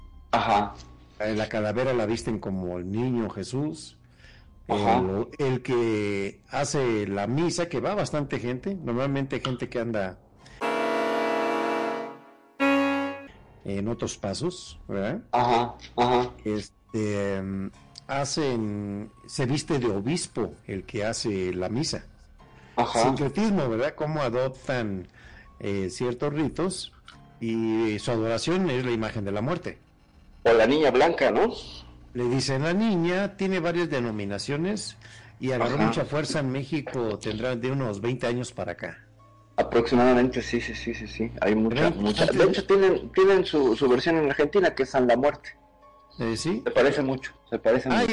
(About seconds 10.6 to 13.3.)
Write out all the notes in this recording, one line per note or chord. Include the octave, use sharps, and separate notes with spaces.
C#3 E3 A#3 D4 E4
G2 C#4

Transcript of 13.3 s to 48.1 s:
en otros pasos, ¿verdad? ajá, ajá, Este, mm, hacen, se viste de obispo el que hace la misa. ajá. Sincretismo, ¿verdad? Cómo adoptan eh, ciertos ritos y su adoración es la imagen de la muerte. O la niña blanca, ¿no? Le dicen la niña, tiene varias denominaciones y agarró Ajá. mucha fuerza en México, tendrá de unos 20 años para acá. Aproximadamente, sí, sí, sí, sí, sí. Hay mucha, mucha. De hecho, tienen, tienen su, su versión en Argentina que es San la Muerte. Eh, ¿Sí? Se parece mucho, se parece Ah, mucho.